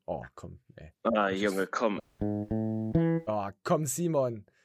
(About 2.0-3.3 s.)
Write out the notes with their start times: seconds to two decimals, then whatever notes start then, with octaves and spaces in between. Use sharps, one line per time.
2.21 G#2
2.51 A2
2.95 E3